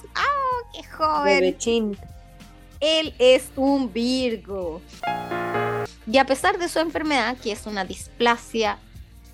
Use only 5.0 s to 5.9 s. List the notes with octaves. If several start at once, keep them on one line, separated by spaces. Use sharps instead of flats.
F5
A#1 G#5
A#1 F4
A#2 G#4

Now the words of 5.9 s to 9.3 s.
Y a pesar de su enfermedad, que es una displasia